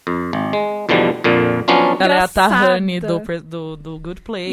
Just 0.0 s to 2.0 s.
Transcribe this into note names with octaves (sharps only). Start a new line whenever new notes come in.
F2
G#1
G#3
E2 B2 D3 F3 G3
F2 A#2 D3
F3 F#3 B3 C#4 D4 F4